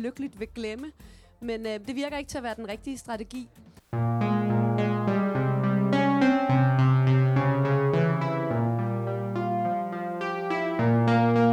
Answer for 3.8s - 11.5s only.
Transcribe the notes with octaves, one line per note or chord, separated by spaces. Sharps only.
A#2
G#3
A#2
G#3
G3
C3
G3
C#4
C4
C3
C3
C3
C#3
C#3
E3
E4
A#2
G3
G3
F4
F3
F3
G4
E4
A#2
A#3
A#3